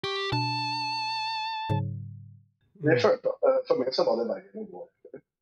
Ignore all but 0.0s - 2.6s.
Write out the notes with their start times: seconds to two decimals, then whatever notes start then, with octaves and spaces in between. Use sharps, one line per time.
0.04 G4 C#6
0.32 B2 D4 A5
1.70 G#2 C#3 F#3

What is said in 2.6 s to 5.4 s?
Men jeg følte at eh, for meg så var det verre enn å gå.